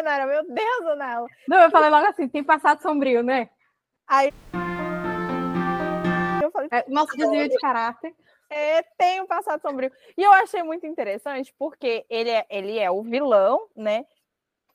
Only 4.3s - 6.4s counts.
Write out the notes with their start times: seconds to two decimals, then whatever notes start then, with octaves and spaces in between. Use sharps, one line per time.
4.54 F3 F4
4.79 D#4
5.04 F3 A4
5.29 C4
5.55 F3 G4
5.80 D#4
6.04 F3 G4